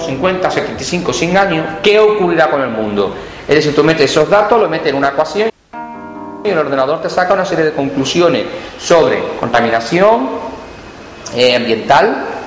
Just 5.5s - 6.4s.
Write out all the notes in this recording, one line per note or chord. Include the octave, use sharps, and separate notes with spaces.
D#3 A#3
G2
G2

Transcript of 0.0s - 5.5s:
50, 75, 100 años qué ocurrirá con el mundo. Es decir, tú metes esos datos, lo metes en una ecuación